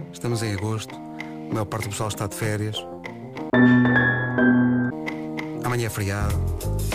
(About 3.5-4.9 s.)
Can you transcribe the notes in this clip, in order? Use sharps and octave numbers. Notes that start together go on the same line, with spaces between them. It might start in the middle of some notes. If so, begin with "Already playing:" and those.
B2 A6
A6
G#6
B2 G6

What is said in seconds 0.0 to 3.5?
Estamos em agosto. A maior parte do pessoal está de férias.